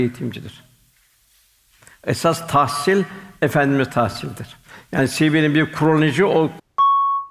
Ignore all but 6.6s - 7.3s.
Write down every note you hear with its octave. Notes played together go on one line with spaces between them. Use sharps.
C#6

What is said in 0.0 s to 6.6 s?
eğitimcidir. Esas tahsil efendimiz tahsildir. Yani CV'nin bir kronoloji